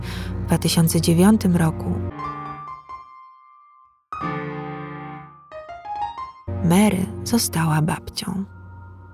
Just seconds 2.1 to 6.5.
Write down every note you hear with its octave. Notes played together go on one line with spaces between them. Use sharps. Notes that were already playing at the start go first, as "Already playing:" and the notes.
Already playing: D#2 D3 G#3
C6
D6
D6
C6
C6
D#6
D#2 D3 F3 D6
D#5
F5
G#5
G#5
A#5
C6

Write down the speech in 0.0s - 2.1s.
W 2009 roku